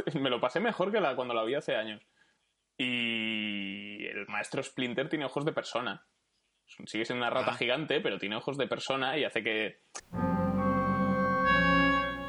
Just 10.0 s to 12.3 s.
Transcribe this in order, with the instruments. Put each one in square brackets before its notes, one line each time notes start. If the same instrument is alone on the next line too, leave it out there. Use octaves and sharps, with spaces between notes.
[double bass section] F#1 G3 C4 [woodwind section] F3
[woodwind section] C5 C#6
[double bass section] B1 F3 C#4 [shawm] C#5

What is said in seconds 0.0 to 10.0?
me lo pasé mejor que la cuando la vi hace años. Y el maestro Splinter tiene ojos de persona. Sigue siendo una rata Ah. gigante, pero tiene ojos de persona y hace que,